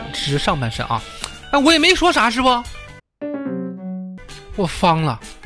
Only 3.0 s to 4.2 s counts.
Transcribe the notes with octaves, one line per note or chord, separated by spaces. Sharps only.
D4
C#4
C3 F#3 C4
F#3